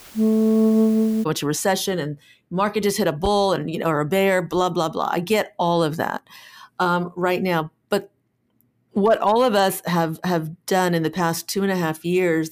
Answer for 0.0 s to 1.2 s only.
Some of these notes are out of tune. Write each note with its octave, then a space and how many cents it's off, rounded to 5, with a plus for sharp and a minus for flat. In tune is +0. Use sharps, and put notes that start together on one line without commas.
A3 +0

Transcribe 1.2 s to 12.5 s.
go into recession and market just hit a bull and you know or a bear blah blah blah. I get all of that um, right now. But what all of us have have done in the past two and a half years